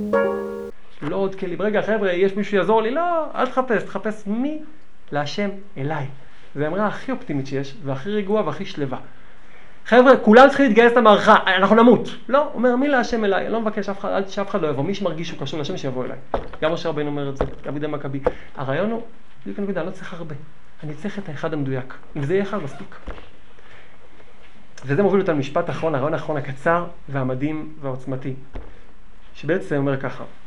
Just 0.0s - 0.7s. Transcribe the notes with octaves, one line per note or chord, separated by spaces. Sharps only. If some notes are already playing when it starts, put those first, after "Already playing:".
Already playing: G#3
A#4 C#5
G4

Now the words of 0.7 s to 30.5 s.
לא עוד כלים. רגע, חבר'ה, יש מישהו שיעזור לי? לא, אל תחפש, תחפש מי להשם אליי. זו האמרה הכי אופטימית שיש, והכי רגועה והכי שלווה. חבר'ה, כולם צריכים להתגייס למערכה, אנחנו נמות. לא, אומר, מי להשם אליי? אני לא מבקש אף אחד, שאף אחד לא יבוא. מי שמרגיש שהוא קשור להשם, שיבוא אליי. גם משה רבינו אומר את זה, דוד המכבי. הרעיון הוא, בדיוק הנקודה, אני לא צריך הרבה. אני צריך את האחד המדויק. אם זה יהיה אחד, מספיק. וזה מוביל אותנו למשפט אחרון, הרעיון האחרון הקצר והמדהים והעוצמתי. שבעצם אומר ככה,